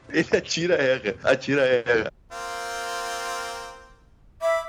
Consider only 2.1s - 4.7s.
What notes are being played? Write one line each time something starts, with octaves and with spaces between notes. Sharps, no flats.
A#3 C4 F4
E5 B5 D6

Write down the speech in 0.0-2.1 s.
Ele atira, erra. Atira, erra.